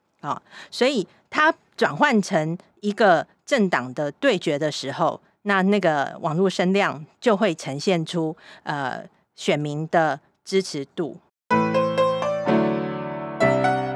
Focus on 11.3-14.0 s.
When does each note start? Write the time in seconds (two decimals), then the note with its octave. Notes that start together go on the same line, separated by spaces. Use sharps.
11.50 A2 E3 A3 B4
11.74 C5
11.98 C5
12.22 D5
12.45 E2 D3 F#3 A3 E4
13.40 C2 C3 G3 D4 E5
13.64 F#5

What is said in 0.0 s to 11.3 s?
啊、哦，所以它转换成一个政党的对决的时候，那那个网络声量就会呈现出呃选民的支持度。